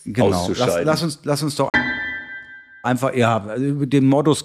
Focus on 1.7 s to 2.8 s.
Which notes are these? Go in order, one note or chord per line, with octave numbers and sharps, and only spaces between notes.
G6 A6 B6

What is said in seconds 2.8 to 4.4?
einfach, ja, also über den Modus